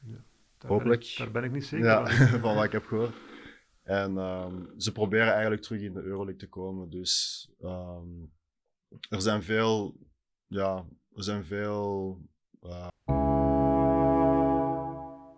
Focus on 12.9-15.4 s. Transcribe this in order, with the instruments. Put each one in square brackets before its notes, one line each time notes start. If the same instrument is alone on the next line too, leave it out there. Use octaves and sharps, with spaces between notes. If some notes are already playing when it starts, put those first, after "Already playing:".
[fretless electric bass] C#2 [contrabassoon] C#3 [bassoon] E3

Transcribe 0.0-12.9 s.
Daar Hopelijk. Ben ik, daar ben ik niet zeker Ja, van. wat ik heb gehoord. En ehm, ze proberen eigenlijk terug in de Euroleague te komen. Dus ehm, er zijn veel, ja, er zijn veel